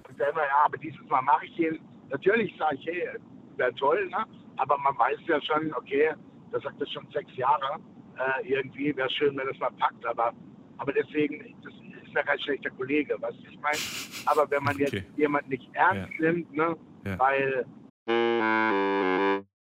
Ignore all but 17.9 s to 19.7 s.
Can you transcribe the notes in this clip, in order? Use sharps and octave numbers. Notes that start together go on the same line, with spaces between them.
A#2
A2
G2
F#2
G2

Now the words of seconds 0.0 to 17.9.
und immer, ja, aber dieses Mal mache ich den. Natürlich sage ich, hey, wäre toll, ne? aber man weiß ja schon, okay, der sagt das schon sechs Jahre, äh, irgendwie wäre schön, wenn es mal packt, aber, aber deswegen, das ist ja kein schlechter Kollege, was ich meine. Aber wenn man Okay. jetzt jemanden nicht ernst nimmt, ne, Ja. weil,